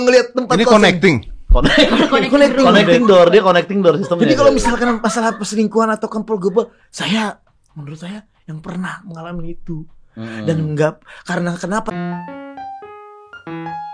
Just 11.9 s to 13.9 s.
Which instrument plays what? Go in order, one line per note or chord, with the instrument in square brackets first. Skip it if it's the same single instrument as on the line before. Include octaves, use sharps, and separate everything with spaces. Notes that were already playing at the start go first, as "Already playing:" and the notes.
[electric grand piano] F3
A5
C#4
G5
G#4
F6
E3
G#5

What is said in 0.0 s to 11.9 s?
ngelihat tempat Ini kosan- connecting. Connect- Connecting room. connecting door, dia connecting door sistemnya. Jadi kalau misalkan masalah perselingkuhan atau kempul kebo, saya menurut saya yang pernah mengalami itu. Dan enggak karena kenapa